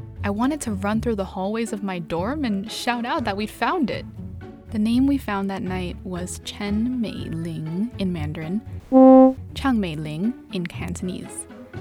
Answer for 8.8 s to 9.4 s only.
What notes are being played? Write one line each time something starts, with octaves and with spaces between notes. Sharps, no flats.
C4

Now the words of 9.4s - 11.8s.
Chang Mei Ling in Cantonese.